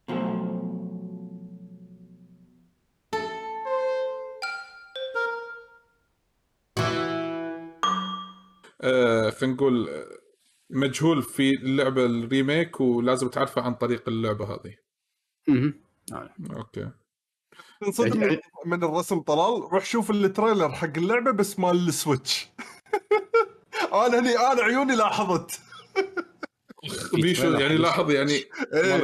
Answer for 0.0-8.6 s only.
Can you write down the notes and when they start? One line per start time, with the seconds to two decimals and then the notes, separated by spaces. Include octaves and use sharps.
0.08 B2 F3 F#3 A3
3.13 A4
3.66 C5
4.42 G5 F6
4.96 C5
5.15 A#4
6.77 E3 F#4
7.83 D6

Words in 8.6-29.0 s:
آه، خلينا نقول آه، مجهول في اللعبة ال remake ولازم تعرفه عن طريق اللعبة هذه. لا. okay. تنصدم من, من الرسم طلال روح شوف ال trailer حق اللعبة بس مال ال Switch. أنا هني أنا عيوني لاحظت. بيشو يعني لاحظ يعني ما له إيه.